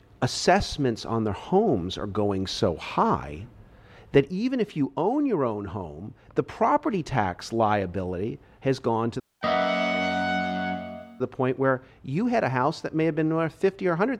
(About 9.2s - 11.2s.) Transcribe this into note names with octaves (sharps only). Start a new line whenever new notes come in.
F#2 A#3 B4 D#5 E5 F#5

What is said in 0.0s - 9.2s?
assessments on their homes are going so high that even if you own your own home, the property tax liability has gone to